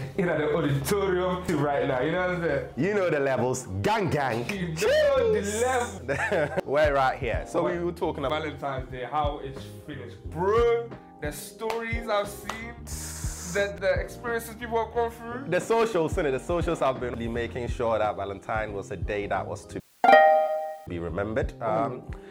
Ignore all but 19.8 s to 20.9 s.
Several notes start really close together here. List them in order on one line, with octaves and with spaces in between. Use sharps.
F5 G5 D#5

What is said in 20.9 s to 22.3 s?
be remembered. Um,